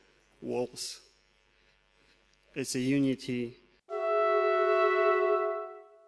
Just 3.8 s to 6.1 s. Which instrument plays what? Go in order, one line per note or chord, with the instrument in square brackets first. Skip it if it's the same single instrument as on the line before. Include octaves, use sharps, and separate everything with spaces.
[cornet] F#4 [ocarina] G#4 [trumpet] E5